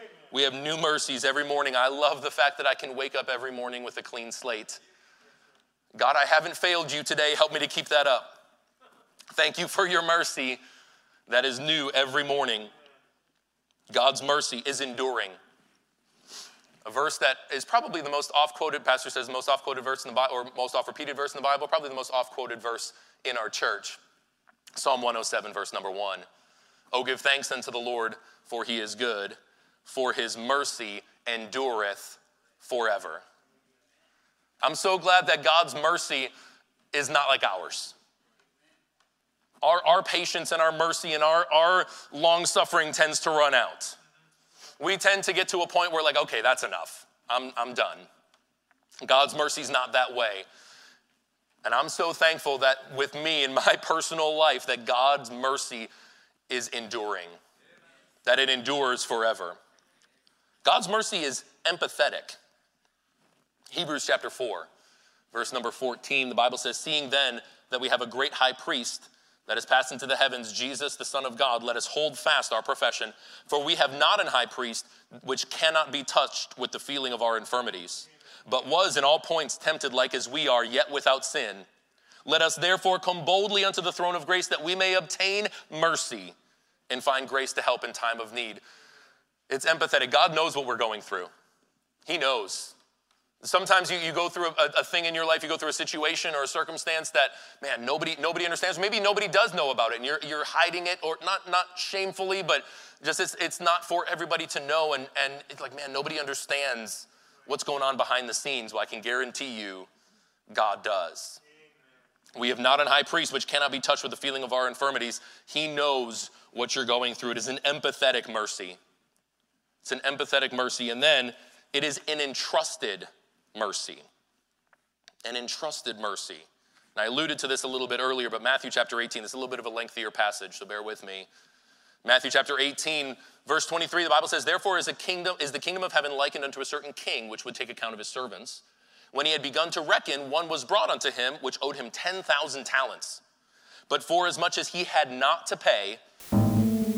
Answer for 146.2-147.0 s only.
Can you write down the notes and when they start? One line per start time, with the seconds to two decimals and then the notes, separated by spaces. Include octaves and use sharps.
146.32 A1 G#2 D#3 A#3
146.57 A3
146.82 G#3